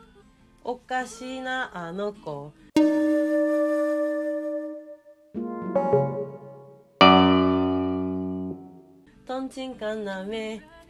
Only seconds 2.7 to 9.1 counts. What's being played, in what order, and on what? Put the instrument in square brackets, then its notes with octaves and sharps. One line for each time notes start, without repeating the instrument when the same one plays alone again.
[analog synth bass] D#4 [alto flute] D5
[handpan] G#3 A#3 F4
F#3 G3 E4
[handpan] F3 [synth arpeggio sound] F#3 [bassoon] C#4
[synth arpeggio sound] C#3
[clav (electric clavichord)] F#2 D5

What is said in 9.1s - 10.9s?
とんちんかんな目